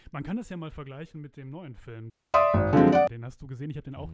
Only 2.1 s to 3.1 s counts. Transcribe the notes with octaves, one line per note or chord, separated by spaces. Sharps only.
D5 E5 C6 D#6
G#1
D3 F3 F#3 G#3 C4
D5 F#5